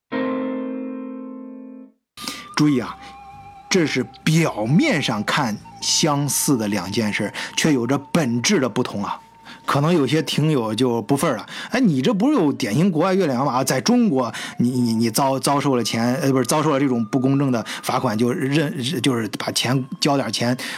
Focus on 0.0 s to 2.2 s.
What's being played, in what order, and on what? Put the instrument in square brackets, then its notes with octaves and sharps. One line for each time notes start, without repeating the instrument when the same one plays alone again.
[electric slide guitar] A3 C4 D#4 A#4 C5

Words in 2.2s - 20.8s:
注意啊，这是表面上看相似的两件事，却有着本质的不同啊。可能有些听友就不忿了，哎，你这不是有典型国外月亮吗？在中国，你你你遭遭受了钱，呃，不是遭受了这种不公正的罚款，就认就是把钱交点钱。